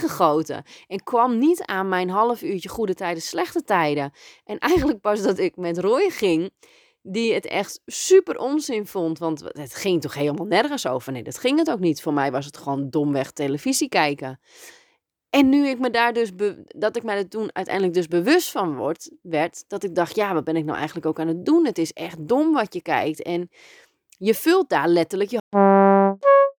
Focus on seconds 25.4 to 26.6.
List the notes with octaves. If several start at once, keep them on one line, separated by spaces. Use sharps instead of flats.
G3
C#5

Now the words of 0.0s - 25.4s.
gegoten. En kwam niet aan mijn half uurtje goede tijden, slechte tijden. En eigenlijk pas dat ik met Roy ging, die het echt super onzin vond. Want het ging toch helemaal nergens over. Nee, dat ging het ook niet. Voor mij was het gewoon domweg televisie kijken. En nu ik me daar dus, dat ik mij er toen uiteindelijk dus bewust van word, werd, dat ik dacht, ja, wat ben ik nou eigenlijk ook aan het doen? Het is echt dom wat je kijkt. En je vult daar letterlijk je